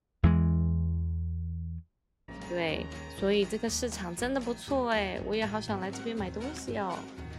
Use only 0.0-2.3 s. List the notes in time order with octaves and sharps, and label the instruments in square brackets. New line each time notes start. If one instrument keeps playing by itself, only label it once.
[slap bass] E2 E3 G#3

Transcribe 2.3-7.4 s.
对，所以这个市场真的不错哎，我也好想来这边买东西哦。